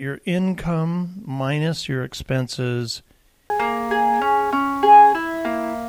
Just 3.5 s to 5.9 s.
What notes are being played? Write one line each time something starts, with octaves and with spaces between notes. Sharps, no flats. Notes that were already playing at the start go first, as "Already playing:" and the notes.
Already playing: G#4
A#3
G#4
C#4
C#4
G#4
E4
A#3